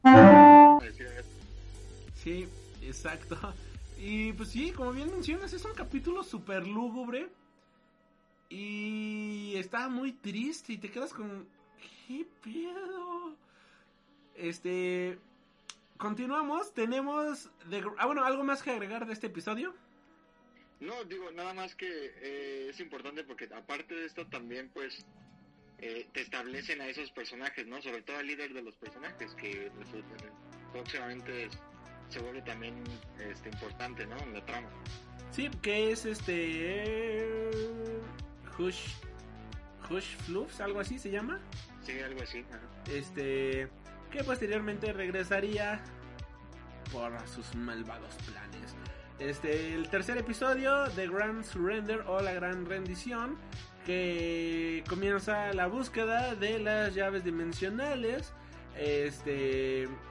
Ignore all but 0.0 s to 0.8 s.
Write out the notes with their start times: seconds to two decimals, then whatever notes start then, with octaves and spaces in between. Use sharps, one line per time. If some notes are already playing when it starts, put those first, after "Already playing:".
0.05 C4
0.14 A2
0.22 G3
0.30 D4